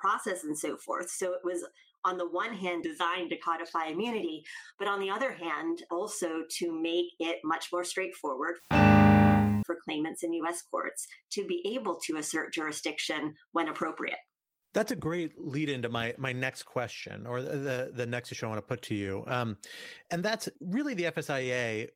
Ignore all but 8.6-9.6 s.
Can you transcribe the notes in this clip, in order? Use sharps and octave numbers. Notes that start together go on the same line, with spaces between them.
D#2 G#2 D4 E7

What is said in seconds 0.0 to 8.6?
process and so forth. So it was on the one hand designed to codify immunity but on the other hand also to make it much more straightforward